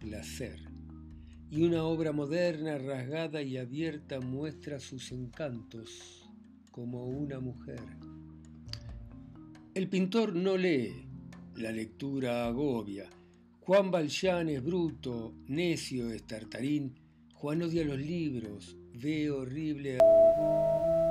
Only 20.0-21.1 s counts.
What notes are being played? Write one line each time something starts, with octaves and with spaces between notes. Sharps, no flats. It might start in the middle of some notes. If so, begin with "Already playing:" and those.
Already playing: A#2 G#3 D#4 E5
D#3 G#3 D#4 E5
E3 E5